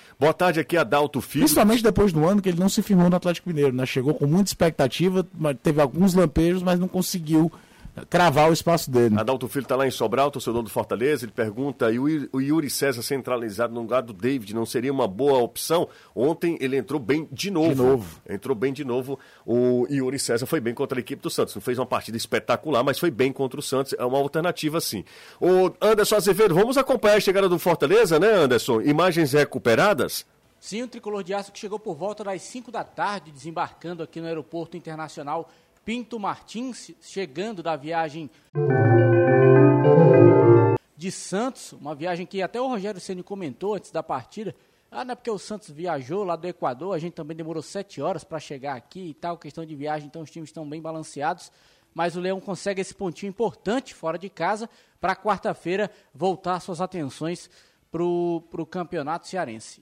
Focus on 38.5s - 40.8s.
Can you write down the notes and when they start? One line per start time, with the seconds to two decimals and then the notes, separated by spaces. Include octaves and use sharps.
38.55 D3 F4
38.67 C3
38.70 C4
38.77 A2
38.85 A#2 C4
38.98 A#2 C5
39.13 F4
39.20 C3
39.28 C4
39.42 F4
39.56 D4
39.71 D4
39.84 D3 C5
39.96 E3
40.00 F4
40.06 C3
40.14 A#2 D4
40.27 C3 A#4
40.42 A#2 G4
40.56 A2 A5